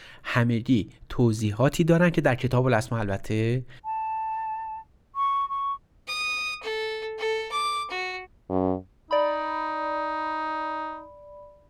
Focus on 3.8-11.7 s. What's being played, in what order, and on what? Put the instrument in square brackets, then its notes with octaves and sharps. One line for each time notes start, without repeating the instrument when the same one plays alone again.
[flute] A5
C#6
C#6
[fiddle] D#6
A4
A4
D6
F#4
[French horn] F#2
[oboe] D#4 [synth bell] D5 B5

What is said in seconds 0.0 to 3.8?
همگی توضیحاتی دارن که در کتاب الاسما البته